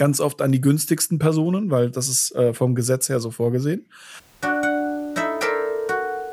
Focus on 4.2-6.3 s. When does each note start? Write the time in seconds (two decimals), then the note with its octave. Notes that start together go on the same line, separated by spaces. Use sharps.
4.43 D4 F#4
4.63 F#5
5.16 D#4 E4 A4 E5
5.41 A4 A#4 C5 D5 E5 G5
5.89 F#4